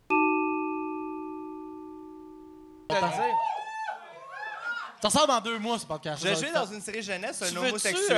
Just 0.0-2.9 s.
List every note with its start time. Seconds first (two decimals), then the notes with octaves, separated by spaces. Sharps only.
0.10 D#4 F#4 A5 D6 D#7 E7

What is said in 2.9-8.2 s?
de le longtemps. dire. Ça sort dans deux mois, ce podcast. Je vais jouer dans une série jeunesse, un Tu veux-tu, homosexuel.